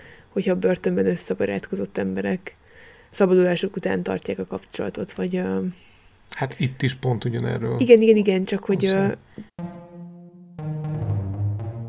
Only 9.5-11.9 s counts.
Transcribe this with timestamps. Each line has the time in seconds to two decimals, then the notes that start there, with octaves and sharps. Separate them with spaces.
9.59 F3
10.59 D#3
10.84 D#3
10.94 A#2
11.02 G#2
11.09 G2
11.34 G#2
11.59 A#2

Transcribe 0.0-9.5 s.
hogyha a börtönben összebarátkozott emberek szabadulásuk után tartják a kapcsolatot, vagy... Hát itt is pont ugyanerről. Igen, igen, igen, csak hogy, uh,